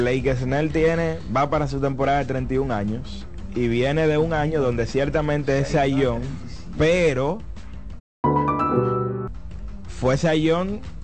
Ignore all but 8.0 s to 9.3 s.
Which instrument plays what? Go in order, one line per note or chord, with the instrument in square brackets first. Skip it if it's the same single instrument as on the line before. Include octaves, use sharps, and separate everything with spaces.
[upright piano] D2 D3 B3 B5
B5
D6
E6
B2 G3 B3